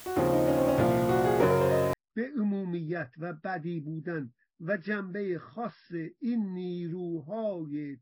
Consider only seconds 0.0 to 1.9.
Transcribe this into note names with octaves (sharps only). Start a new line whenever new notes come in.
F#4
D#2 C#3 F3 C4 F4
D#4
C#4
C4
C#4
C2 A#2 F3 F4
F#4
G#4
F#2 C#3 F#3 A#4
A#4
C5
D#5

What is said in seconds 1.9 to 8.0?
به عمومیت و بدی بودن و جنبه خاص این نیروهای